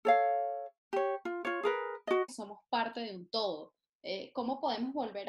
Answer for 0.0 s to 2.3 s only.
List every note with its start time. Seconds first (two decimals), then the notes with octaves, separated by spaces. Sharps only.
0.05 A4 C#5 F5
0.93 G4 C#5
1.25 F4
1.45 F4 C#5
1.63 G#4 A#4 B4
2.07 F#4 D#5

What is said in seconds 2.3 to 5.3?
somos parte de un todo. Eh, cómo podemos volver